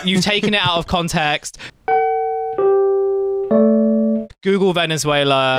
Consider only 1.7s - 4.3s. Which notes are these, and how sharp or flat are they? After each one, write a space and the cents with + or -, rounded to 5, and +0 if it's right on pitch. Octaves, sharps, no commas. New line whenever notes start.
A4 +40 F#5 +40
G4 +0 C5 -40
A3 +0 D5 -30